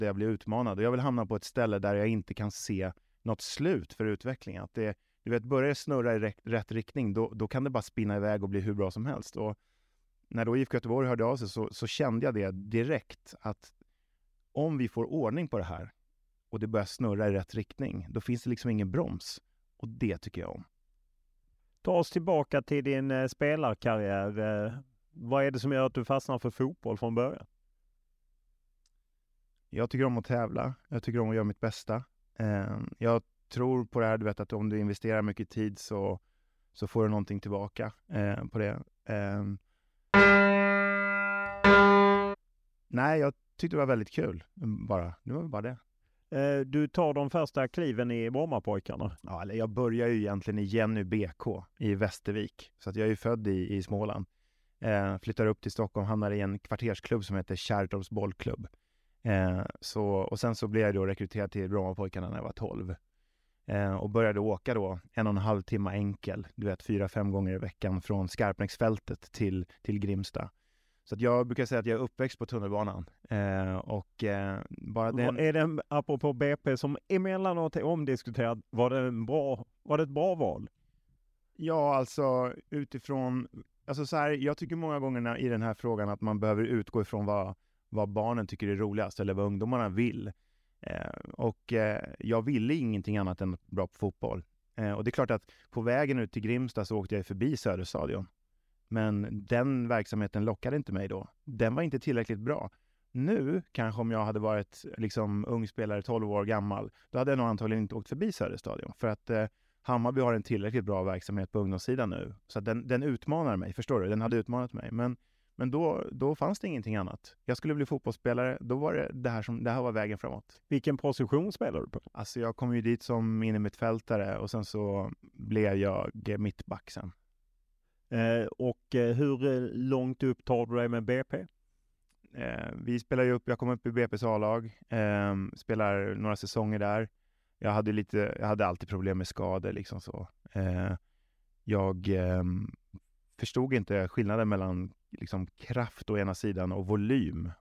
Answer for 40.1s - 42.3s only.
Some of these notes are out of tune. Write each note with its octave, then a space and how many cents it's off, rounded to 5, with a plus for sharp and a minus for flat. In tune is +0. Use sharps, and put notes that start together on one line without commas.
G3 +30
G3 +35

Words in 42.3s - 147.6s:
nej, jag tyckte det var väldigt kul bara. Det var bara det. Eh, du tar de första kliven i Brommapojkarna? Ja, jag börjar ju egentligen i Jenny BK i Västervik. Så att jag är född i, i Småland. Eh, flyttar upp till Stockholm, hamnar i en kvartersklubb som heter Kärrtorps bollklubb. Eh, så, och sen så blev jag då rekryterad till Brommapojkarna när jag var 12. Eh, och började åka då en och en halv timme enkel, du vet fyra, fem gånger i veckan från Skarpnäcksfältet till, till Grimsta. Så att jag brukar säga att jag är uppväxt på tunnelbanan. Eh, och eh, bara den... Är det, apropå BP som emellanåt är omdiskuterad, var det, en bra, var det ett bra val? Ja, alltså utifrån Alltså så här, jag tycker många gånger i den här frågan att man behöver utgå ifrån vad, vad barnen tycker är roligast eller vad ungdomarna vill. Eh, och eh, jag ville ingenting annat än att bra på fotboll. Eh, och det är klart att på vägen ut till Grimsta så åkte jag förbi Söderstadion. Men den verksamheten lockade inte mig då. Den var inte tillräckligt bra. Nu, kanske om jag hade varit liksom ung spelare, 12 år gammal, då hade jag nog antagligen inte åkt förbi Söderstadion. För att eh, Hammarby har en tillräckligt bra verksamhet på ungdomssidan nu. Så den, den utmanar mig, förstår du? Den hade utmanat mig. Men, men då, då fanns det ingenting annat. Jag skulle bli fotbollsspelare, då var det det här som, det här var vägen framåt. Vilken position spelar du på? Alltså jag kom ju dit som innermittfältare och sen så blev jag mittback sen. Eh, och eh, hur långt upp tar du dig med BP? Eh, vi spelar ju upp, jag kom upp i BP's A-lag, eh, spelar några säsonger där jag hade lite, jag hade alltid problem med skador liksom så. Eh, jag eh, förstod inte skillnaden mellan liksom kraft å ena sidan och volym.